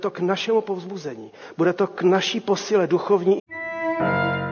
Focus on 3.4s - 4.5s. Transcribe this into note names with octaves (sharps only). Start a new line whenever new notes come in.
E4 B6
F#1 F5